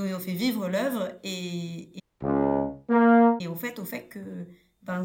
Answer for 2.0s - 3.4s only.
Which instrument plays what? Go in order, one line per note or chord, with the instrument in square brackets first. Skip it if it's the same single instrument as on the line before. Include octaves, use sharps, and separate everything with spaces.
[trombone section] C#2
A#3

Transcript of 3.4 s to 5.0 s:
et au fait au fait que ben,